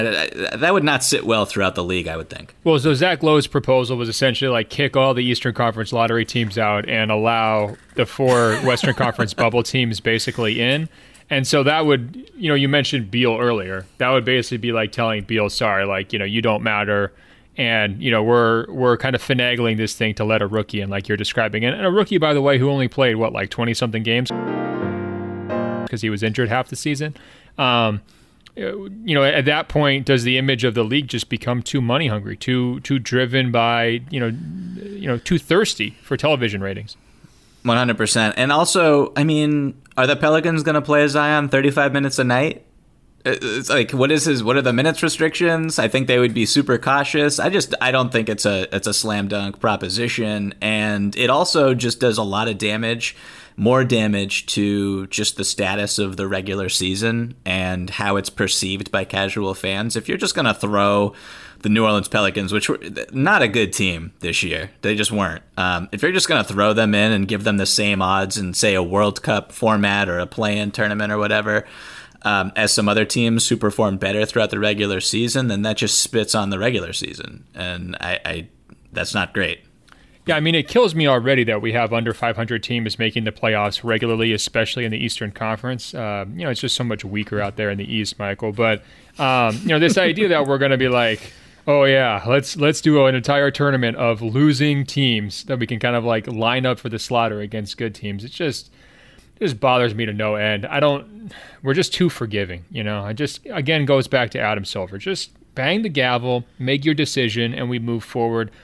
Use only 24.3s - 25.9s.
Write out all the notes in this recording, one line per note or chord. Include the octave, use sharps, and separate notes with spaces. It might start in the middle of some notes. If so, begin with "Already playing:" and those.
Already playing: C3 G3 A#3 F4 A4
D#4 G4
F4
D#4
F4
G2 F3 A#3
A#2 G3 A#3 C5 D#5